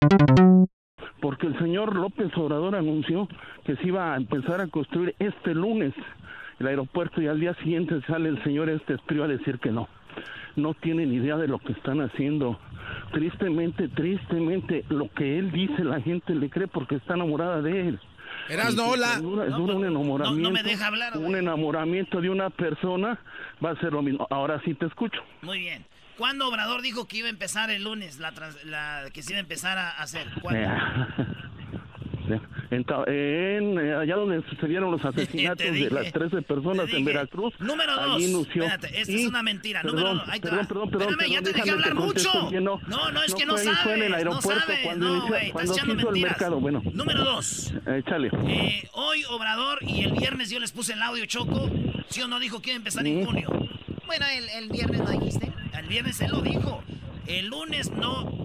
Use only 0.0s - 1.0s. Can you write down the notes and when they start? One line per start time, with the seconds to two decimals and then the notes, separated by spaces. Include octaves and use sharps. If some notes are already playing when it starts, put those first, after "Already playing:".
0.02 D3
0.11 G3
0.19 D3
0.28 C3
0.37 F#3